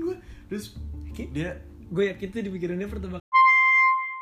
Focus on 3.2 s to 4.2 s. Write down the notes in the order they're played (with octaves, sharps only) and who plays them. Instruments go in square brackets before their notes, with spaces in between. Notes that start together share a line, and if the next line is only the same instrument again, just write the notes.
[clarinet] C6